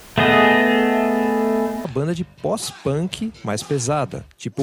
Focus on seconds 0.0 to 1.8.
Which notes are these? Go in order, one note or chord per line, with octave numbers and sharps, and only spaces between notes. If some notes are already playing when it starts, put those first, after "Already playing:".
A3 B3 G#4 D#5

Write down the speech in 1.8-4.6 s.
banda de pós-punk mais pesada, tipo